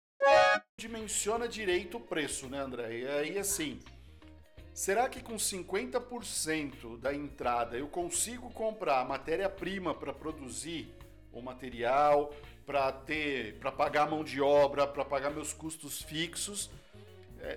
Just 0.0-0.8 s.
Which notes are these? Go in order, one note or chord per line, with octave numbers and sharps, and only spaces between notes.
C#5 D#5 F#5 G#5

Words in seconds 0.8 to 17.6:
dimensiona direito o preço, né, André? E aí assim, será que com 50% da entrada eu consigo comprar matéria-prima para produzir o material, para ter, para pagar mão de obra, para pagar meus custos fixos é,